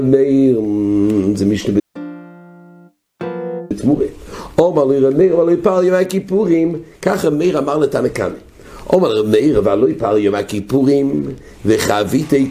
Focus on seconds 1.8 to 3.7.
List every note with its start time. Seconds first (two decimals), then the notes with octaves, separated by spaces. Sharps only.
1.95 F3 D4
3.21 F3 F#3 A#3 B4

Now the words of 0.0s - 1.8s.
מאיר, זה משנה